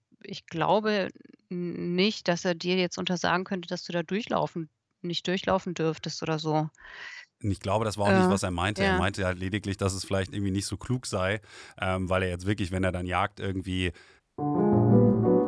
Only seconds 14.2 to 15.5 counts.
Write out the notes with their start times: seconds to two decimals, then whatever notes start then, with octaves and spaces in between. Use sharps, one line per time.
14.38 D3
14.55 F3 G#3
14.72 A#1
14.88 A#2 G3 B3
15.05 A2
15.23 F#3 B3 D4 F#4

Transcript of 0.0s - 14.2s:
ich glaube nicht, dass er dir jetzt untersagen könnte, dass du da durchlaufen, nicht durchlaufen dürftest oder so. Ich glaube, das war auch äh, nicht, was er meinte. Ja. Er meinte halt lediglich, dass es vielleicht irgendwie nicht so klug sei, ähm, weil er jetzt wirklich, wenn er dann jagt, irgendwie